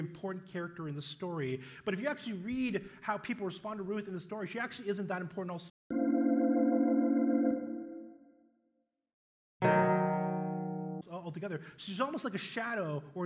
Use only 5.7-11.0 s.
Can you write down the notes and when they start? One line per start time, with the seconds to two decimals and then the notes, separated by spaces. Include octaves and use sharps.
5.90 A#3 C#4 D4 E4 C5 F5
9.62 D#3 F#3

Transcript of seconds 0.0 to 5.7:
important character in the story. But if you actually read how people respond to Ruth in the story, she actually isn't that important